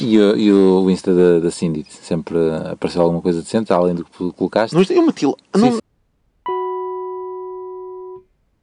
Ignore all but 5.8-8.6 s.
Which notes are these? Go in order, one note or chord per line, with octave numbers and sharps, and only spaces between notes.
F#4 B5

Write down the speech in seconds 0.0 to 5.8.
E, o- e o Insta da, da Cindy, sempre apareceu alguma coisa decente, além do que tu colocaste. Não, isto- eu meti lá, não, sim.